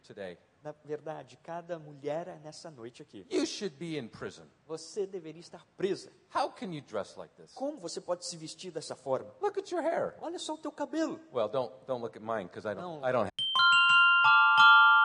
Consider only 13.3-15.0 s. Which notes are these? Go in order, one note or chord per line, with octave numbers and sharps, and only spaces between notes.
G7
C6 F6 G7
F7
C6 F6 F7
A5 D6 F6
A5 D6 F6 G7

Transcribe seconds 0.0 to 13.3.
today, Na verdade, cada mulher nessa noite aqui, you should be in prison. você deveria estar presa. How can you dress like this? Como você pode se vestir dessa forma? Look at your hair. Olha só o teu cabelo. Well, don't don't look at mine because I don't Não. I don't